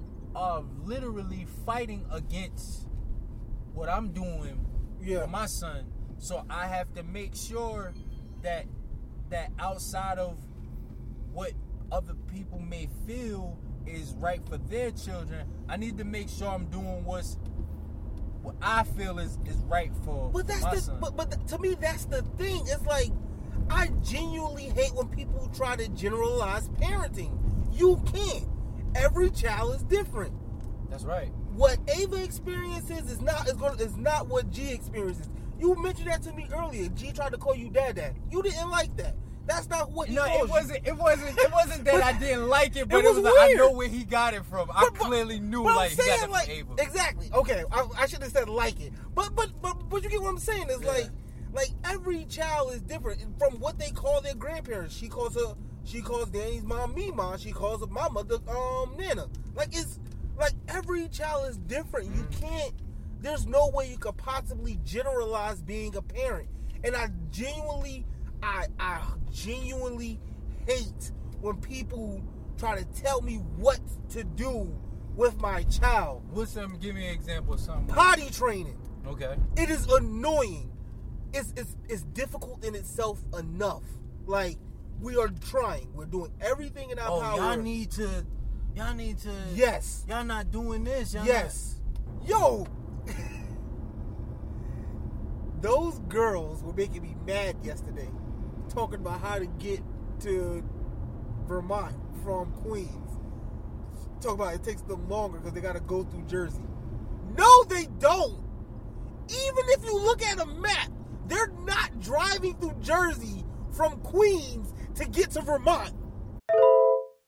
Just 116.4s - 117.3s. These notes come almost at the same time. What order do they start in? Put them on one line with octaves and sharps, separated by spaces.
E5 A4 C5 B5